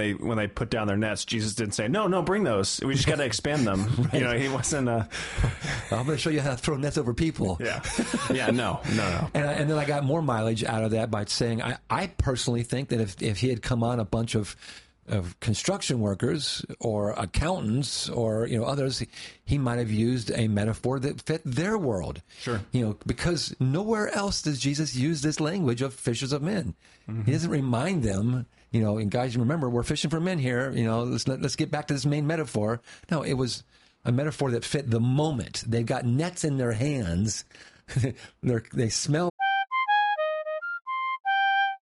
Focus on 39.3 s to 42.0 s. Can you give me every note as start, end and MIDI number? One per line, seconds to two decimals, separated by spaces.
39.39 39.62 79
39.71 39.85 84
39.87 40.16 80
40.17 40.41 75
40.45 40.58 75
40.61 40.77 89
40.86 41.15 84
41.25 41.71 79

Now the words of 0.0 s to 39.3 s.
they when they put down their nets, Jesus didn't say, "No, no, bring those. We just got to expand them." You know, he wasn't. Uh, I'm going to show you how to throw nets over people. yeah, yeah, no, no, no. And, I, and then I got more mileage out of that by saying I, I personally think that if, if he had come on a bunch of of construction workers or accountants or you know others, he, might have used a metaphor that fit their world. Sure. you know because nowhere else does Jesus use this language of fishers of men. Mm-hmm. He doesn't remind them. You know, and guys, remember we're fishing for men here. You know, let's let's get back to this main metaphor. No, it was a metaphor that fit the moment. They've got nets in their hands. they're, they smell